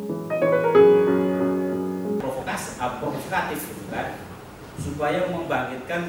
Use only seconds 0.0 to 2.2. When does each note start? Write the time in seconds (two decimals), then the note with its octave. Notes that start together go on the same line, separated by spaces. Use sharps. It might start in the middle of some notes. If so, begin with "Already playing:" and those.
Already playing: F#2 G#3
0.09 E3
0.30 D#5
0.42 E3 C#5
0.52 B4
0.64 A#4
0.75 F#2 G#4
1.07 F#2
1.40 F#2
1.73 F#2
2.05 G#3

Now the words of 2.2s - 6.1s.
provokasi, eh, provokatif gitu kan, supaya membangkitkan